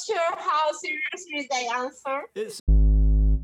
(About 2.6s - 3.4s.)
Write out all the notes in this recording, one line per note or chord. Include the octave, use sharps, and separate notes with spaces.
G#1